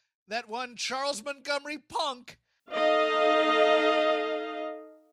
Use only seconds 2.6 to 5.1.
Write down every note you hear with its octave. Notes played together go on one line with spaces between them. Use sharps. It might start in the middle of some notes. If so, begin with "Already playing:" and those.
D#4 A4 D#5 F5